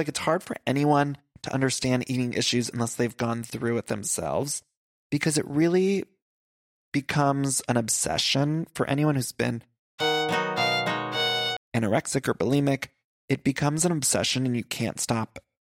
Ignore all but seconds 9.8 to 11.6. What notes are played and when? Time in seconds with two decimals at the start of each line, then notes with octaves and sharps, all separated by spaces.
10.00 D#3 F#5
10.29 F#3 B3 D#4 F#4
10.57 B2 F5
10.86 G#3 D#4 F#4 C#5
11.14 D#3 F#5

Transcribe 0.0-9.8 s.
like it's hard for anyone to understand eating issues unless they've gone through it themselves because it really becomes an obsession for anyone who's been